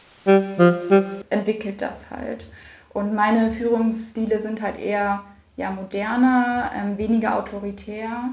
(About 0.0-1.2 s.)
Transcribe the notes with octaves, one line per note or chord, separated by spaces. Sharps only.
G3
F3
G3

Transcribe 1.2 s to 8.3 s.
entwickelt das halt. Und meine Führungsstile sind halt eher ja, moderner, ähm, weniger autoritär.